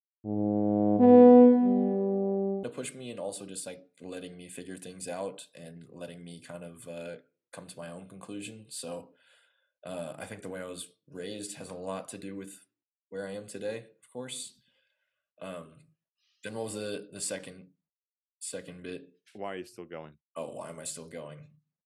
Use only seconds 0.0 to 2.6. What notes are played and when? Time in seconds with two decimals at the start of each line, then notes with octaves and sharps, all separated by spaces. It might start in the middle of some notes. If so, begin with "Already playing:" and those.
0.25 G#2
0.99 B3
1.64 G3